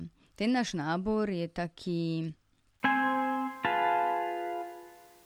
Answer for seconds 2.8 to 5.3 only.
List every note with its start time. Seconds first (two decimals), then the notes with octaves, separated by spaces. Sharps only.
2.84 C4 C5 G#5
3.65 F4 G#4 B4 A5